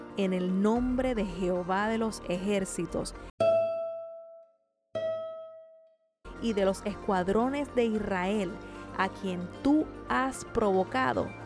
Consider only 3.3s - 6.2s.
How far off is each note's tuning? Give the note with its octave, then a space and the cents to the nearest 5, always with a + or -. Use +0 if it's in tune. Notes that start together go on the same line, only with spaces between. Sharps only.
E5 +10
E5 -30